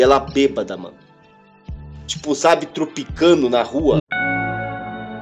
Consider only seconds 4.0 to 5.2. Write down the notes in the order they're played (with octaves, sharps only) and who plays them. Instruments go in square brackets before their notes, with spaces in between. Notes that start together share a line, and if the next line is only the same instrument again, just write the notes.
[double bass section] A1 A2 F3 A3 C#4 [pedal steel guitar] F#5
[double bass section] A#1 A2 A3 C#4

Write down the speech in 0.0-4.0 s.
E ela bêbada, mano. Tipo, sabe, tropicando na rua.